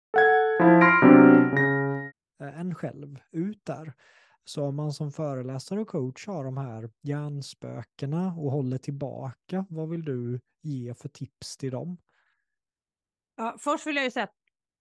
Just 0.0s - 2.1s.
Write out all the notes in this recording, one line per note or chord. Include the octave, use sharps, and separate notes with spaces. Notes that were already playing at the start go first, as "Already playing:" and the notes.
A4 F#5 G#6
F3 E4
B5 C6 F6 A#6 D7
C3 F#3 B3 D4
C#3 A#6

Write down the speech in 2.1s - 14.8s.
eh, en själv ut där. Så om man som föreläsare och coach har de här hjärnspökena och håller tillbaka, vad vill du ge för tips till dem? Ja, först vill jag ju säga att